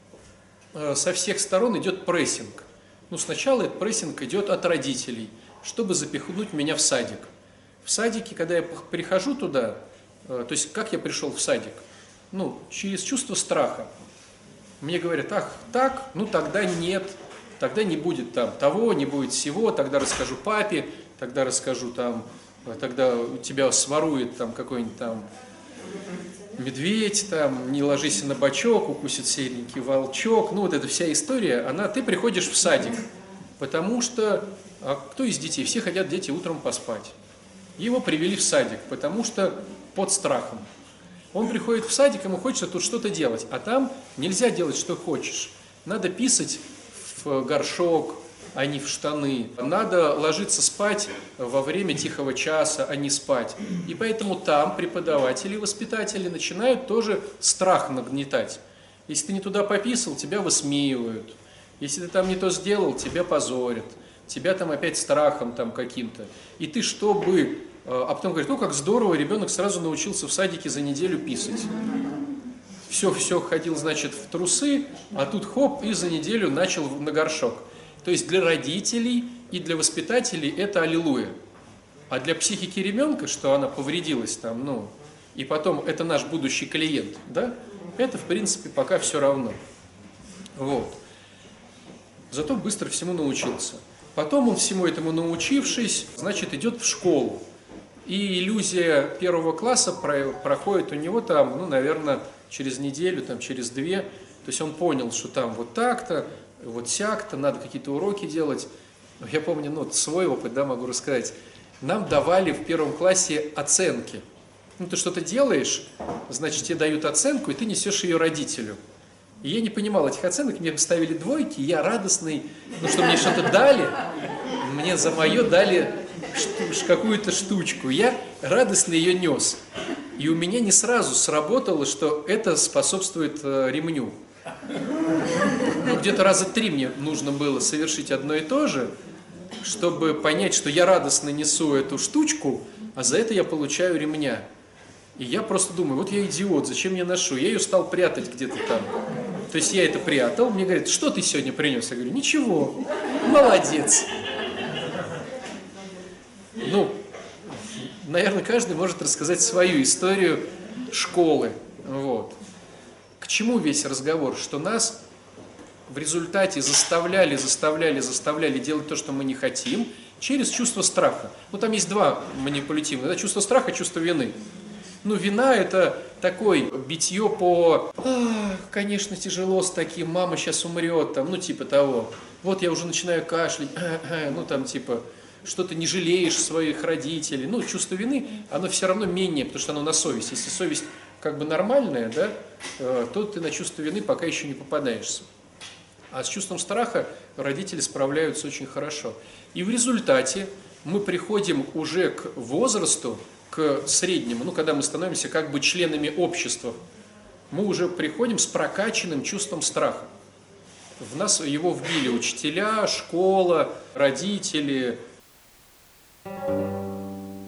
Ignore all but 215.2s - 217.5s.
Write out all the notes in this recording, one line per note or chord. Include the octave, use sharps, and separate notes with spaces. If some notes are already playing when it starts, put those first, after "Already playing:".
G3
C#4
G2
G3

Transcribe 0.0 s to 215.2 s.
э, со всех сторон идет прессинг. Ну, сначала этот прессинг идет от родителей, чтобы запихнуть меня в садик. В садике, когда я прихожу туда, э, то есть как я пришел в садик? Ну, через чувство страха. Мне говорят, ах, так, ну тогда нет, тогда не будет там того, не будет всего, тогда расскажу папе, тогда расскажу там, э, тогда у тебя сворует там какой-нибудь там медведь, там, не ложись на бочок, укусит серенький волчок, ну вот эта вся история, она, ты приходишь в садик, потому что, а кто из детей? Все хотят дети утром поспать. Его привели в садик, потому что под страхом. Он приходит в садик, ему хочется тут что-то делать, а там нельзя делать, что хочешь. Надо писать в горшок, а не в штаны. Надо ложиться спать во время тихого часа, а не спать. И поэтому там преподаватели и воспитатели начинают тоже страх нагнетать. Если ты не туда пописал, тебя высмеивают. Если ты там не то сделал, тебя позорят. Тебя там опять страхом там каким-то. И ты чтобы... Э, а потом говоришь, ну как здорово, ребенок сразу научился в садике за неделю писать. все-все ходил, значит, в трусы, а тут хоп, и за неделю начал на горшок. То есть для родителей и для воспитателей это аллилуйя. А для психики ребенка, что она повредилась там, ну, и потом это наш будущий клиент, да, это, в принципе, пока все равно. Вот. Зато быстро всему научился. Потом он всему этому научившись, значит, идет в школу. И иллюзия первого класса проходит у него там, ну, наверное, через неделю, там, через две. То есть он понял, что там вот так-то, вот сяк-то, надо какие-то уроки делать. Я помню, ну, свой опыт, да, могу рассказать. Нам давали в первом классе оценки. Ну, ты что-то делаешь, значит, тебе дают оценку, и ты несешь ее родителю. И я не понимал этих оценок, мне ставили двойки, я радостный, ну, что мне что-то дали, мне за мое дали какую-то штучку. Я радостно ее нес. И у меня не сразу сработало, что это способствует э, ремню. Где-то раза три мне нужно было совершить одно и то же, чтобы понять, что я радостно несу эту штучку, а за это я получаю ремня. И я просто думаю, вот я идиот, зачем я ношу? Я ее стал прятать где-то там. То есть я это прятал, мне говорят, что ты сегодня принес? Я говорю, ничего, молодец. Ну, наверное, каждый может рассказать свою историю школы. Вот. К чему весь разговор? Что нас в результате заставляли, заставляли, заставляли делать то, что мы не хотим, через чувство страха. Ну, там есть два манипулятивных, да, чувство страха, чувство вины. Ну, вина– это такой битье по а, «конечно, тяжело с таким, мама сейчас умрет», там, ну, типа того. Вот я уже начинаю кашлять, ну, там, типа, что ты не жалеешь своих родителей. Ну, чувство вины, оно все равно менее, потому что оно на совесть. Если совесть как бы нормальная, да, э, то ты на чувство вины пока еще не попадаешься. А с чувством страха родители справляются очень хорошо. И в результате мы приходим уже к возрасту, к среднему, ну, когда мы становимся как бы членами общества, мы уже приходим с прокачанным чувством страха. В нас его вбили учителя, школа, родители,